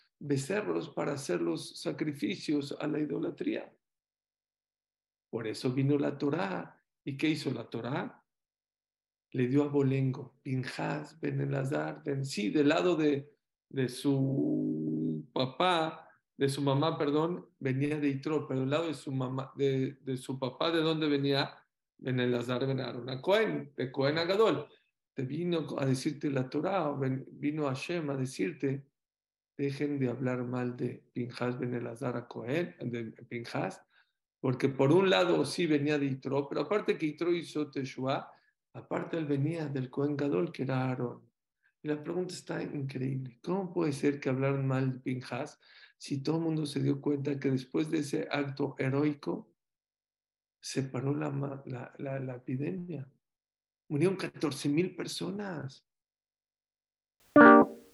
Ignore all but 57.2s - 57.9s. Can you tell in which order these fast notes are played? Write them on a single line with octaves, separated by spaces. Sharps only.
D4 A#3 G4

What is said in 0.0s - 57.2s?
becerros para hacer los sacrificios a la idolatría. Por eso vino la Torá. ¿Y qué hizo la Torá? Le dio a Bolengo, Pinjas, Ben Elazar, Ben, sí, del lado de, de su papá, de su mamá, perdón, venía de Itro, pero del lado de su mamá, de, de su papá, ¿de dónde venía? Ben Elazar, Ben Aaron, Cohen, de Cohen Agadol. Te vino a decirte la Torá, vino a Shem a decirte dejen de hablar mal de Pinjas Ben Elazar Cohen, de Pinjas, porque por un lado sí venía de Itro, pero aparte que Itro hizo Teshua, aparte él venía del Cohen Gadol, que era Aarón. Y la pregunta está increíble. ¿Cómo puede ser que hablaran mal de Pinjas si todo el mundo se dio cuenta que después de ese acto heroico se paró la, la epidemia? Murieron 14 mil personas.